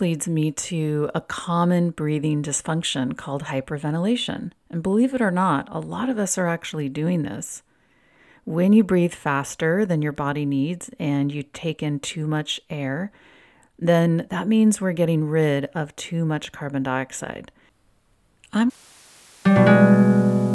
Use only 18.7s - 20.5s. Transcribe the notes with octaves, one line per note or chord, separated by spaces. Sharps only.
G3
B2
G#3